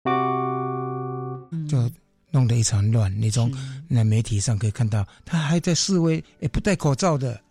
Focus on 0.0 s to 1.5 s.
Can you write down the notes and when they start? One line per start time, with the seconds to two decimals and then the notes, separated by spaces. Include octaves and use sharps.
0.05 C3 F#4 D6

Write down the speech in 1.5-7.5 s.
就弄得一场乱，那种那媒体上可以看到，他还在示威，也不戴口罩的。